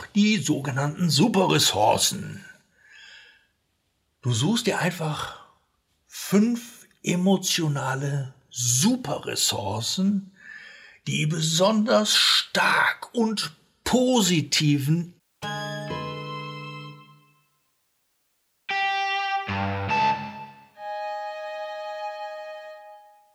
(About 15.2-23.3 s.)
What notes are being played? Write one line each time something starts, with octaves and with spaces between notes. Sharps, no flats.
D3 G#3 G#6 A6
B4 C6 E6
G4
G2
C#2 A5
D#5 G#5